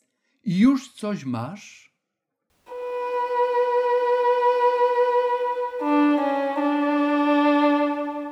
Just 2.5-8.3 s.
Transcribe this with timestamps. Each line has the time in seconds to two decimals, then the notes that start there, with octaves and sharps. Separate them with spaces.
2.73 B4
5.82 D4
6.20 C#4
6.60 D4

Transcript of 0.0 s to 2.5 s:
Już coś masz?